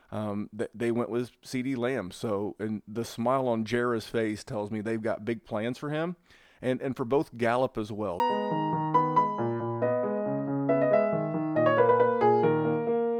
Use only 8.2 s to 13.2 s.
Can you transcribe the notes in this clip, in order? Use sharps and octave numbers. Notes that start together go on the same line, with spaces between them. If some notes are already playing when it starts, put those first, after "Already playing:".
Already playing: B3 A#5
G#3
D#3
D#3
B3 B5
G#3 B5
A#2
A#2
B3 D#5
G#3
C#3
C#3
B3 E5
D#5
G#3 E5
D#3
D#3
A#2 D#5
C#5
A#3 B4
B4
A#3 B4
A#2 G#4
D#3 A#4
A#3
A#3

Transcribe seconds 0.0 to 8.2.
Um, they, went with CeeDee Lamb. So, and the smile on Jera's face tells me they've got big plans for him. And, and for both Gallup as well.